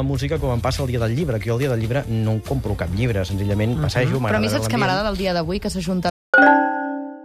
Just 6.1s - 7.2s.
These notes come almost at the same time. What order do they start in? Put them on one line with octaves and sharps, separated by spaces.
C5 C#4 D5 D#4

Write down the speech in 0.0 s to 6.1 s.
la música com em passa el dia del llibre, que jo el dia del llibre no em compro cap llibre, senzillament passejo, Però a mi saps què l'ambient. m'agrada del dia d'avui? Que s'ajunta